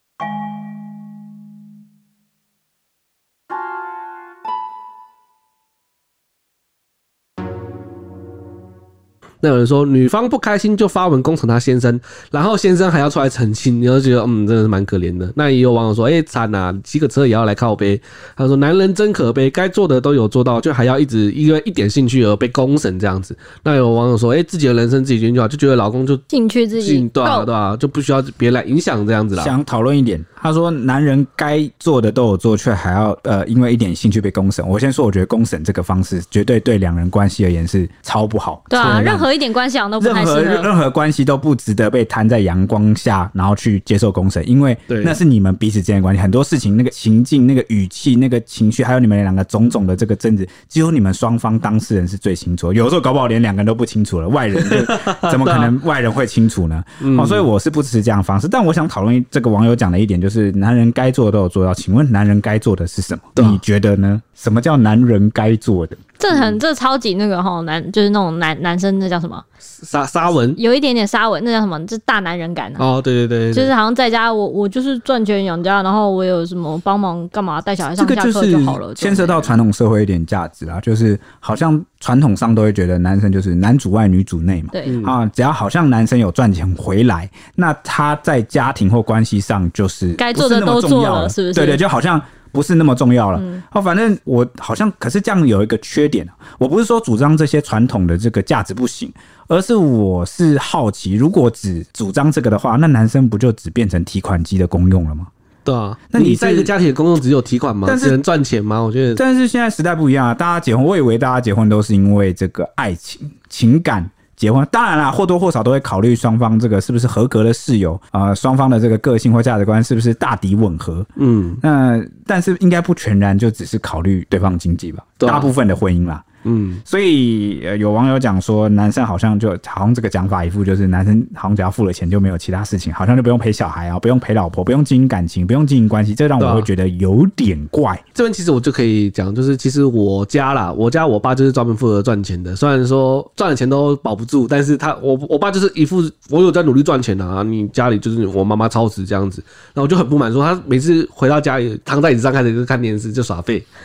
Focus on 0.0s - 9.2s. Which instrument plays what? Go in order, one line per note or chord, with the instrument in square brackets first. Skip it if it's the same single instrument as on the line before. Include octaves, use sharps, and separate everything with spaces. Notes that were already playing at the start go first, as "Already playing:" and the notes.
[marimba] D#3 G#3 [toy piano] F5 G#5 C#6
[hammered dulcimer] F4 F#4 G#5 A5
[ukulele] A5 B5
[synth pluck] F#2 A2 [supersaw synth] F#3 [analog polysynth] D4 F4 A#4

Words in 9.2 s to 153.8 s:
那有人说女方不开心就发文攻城她先生，然后先生还要出来澄清，你就觉得嗯，真的是蛮可怜的。那也有网友说，哎、欸，惨呐，骑个车也要来靠背。他说男人真可悲，该做的都有做到，就还要一直因为一点兴趣而被公审这样子。那有网友说，哎、欸，自己的人生自己决定就好，就觉得老公就兴趣自己对啊对啊，就不需要别人来影响这样子啦。想讨论一点，他说男人该做的都有做，却还要呃因为一点兴趣被公审。我先说，我觉得公审这个方式绝对对两人关系而言是超不好。对啊，任何。一点关系都不任何任何关系都不值得被摊在阳光下，然后去接受公审，因为那是你们彼此之间的关系。很多事情，那个情境、那个语气、那个情绪，还有你们两个种种的这个争执，只有你们双方当事人是最清楚。有时候搞不好连两个人都不清楚了，外人怎么可能外人会清楚呢？哦，所以我是不支持这样的方式。但我想讨论这个网友讲的一点，就是男人该做的都有做到。请问男人该做的是什么？你觉得呢？什么叫男人该做的？这很这超级那个哈男，就是那种男男生，那叫什么沙沙文，有一点点沙文，那叫什么？这大男人感、啊、哦，对对对，对，就是好像在家我我就是赚钱养家，然后我有什么帮忙干嘛带小孩上下课就好了。牵涉到传统社会一点价值啊，就是好像传统上都会觉得男生就是男主外女主内嘛，对啊，只要好像男生有赚钱回来，那他在家庭或关系上就是该做的都做了，是不是？对对，就好像。不是那么重要了。好，反正我好像，可是这样有一个缺点。我不是说主张这些传统的这个价值不行，而是我是好奇，如果只主张这个的话，那男生不就只变成提款机的功用了吗？对啊，那你在一个家庭的功用只有提款吗？但是只能赚钱吗？我觉得，但是现在时代不一样啊，大家结婚，我以为大家结婚都是因为这个爱情、情感。结婚。当然啦，或多或少都会考虑双方这个是不是合格的室友啊，呃、双方的这个个性或价值观是不是大抵吻合。嗯，那但是应该不全然就只是考虑对方经济吧，啊、大部分的婚姻啦。嗯，所以有网友讲说，男生好像就好像这个讲法一副就是男生好像只要付了钱就没有其他事情，好像就不用陪小孩啊，不用陪老婆，不用经营感情，不用经营关系，这让我会觉得有点怪。这边其实我就可以讲，就是其实我家啦，我家我爸就是专门负责赚钱的，虽然说赚的钱都保不住，但是他我我爸就是一副我有在努力赚钱的啊，你家里就是我妈妈操持这样子，那我就很不满，说他每次回到家里躺在椅子上开始就看电视就耍废，